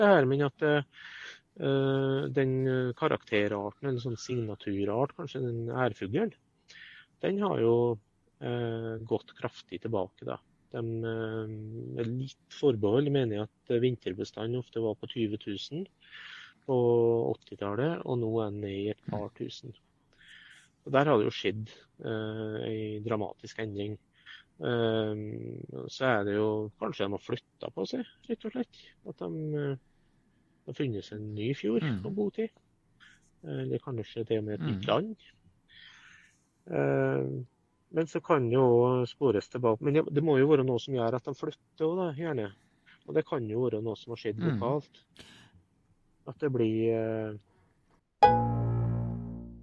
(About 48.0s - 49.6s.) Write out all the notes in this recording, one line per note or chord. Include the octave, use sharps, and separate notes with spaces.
A#1 B4 G#5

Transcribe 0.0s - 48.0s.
her. Men at uh, den karakterarten, en sånn signaturart, kanskje den ærfuglen, den har jo Eh, gått kraftig tilbake. da. De, eh, med litt forbehold mener jeg at vinterbestanden ofte var på 20 000 på 80-tallet, og nå er den ned i et par tusen. Og Der har det jo skjedd eh, en dramatisk endring. Eh, så er det jo kanskje de har flytta på seg, rett og slett. At de eh, har funnet seg en ny fjord mm. å bo til. Eller kanskje og med et nytt mm. land. Eh, men så kan det jo spores tilbake. Men det må jo være noe som gjør at de flytter òg, gjerne. Og det kan jo være noe som har skjedd mm. At det blir eh,